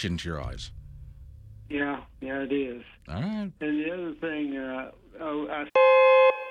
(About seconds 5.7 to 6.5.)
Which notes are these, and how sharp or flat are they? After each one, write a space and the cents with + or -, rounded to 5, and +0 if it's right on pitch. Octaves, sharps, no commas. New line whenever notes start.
C5 +0 G#5 +40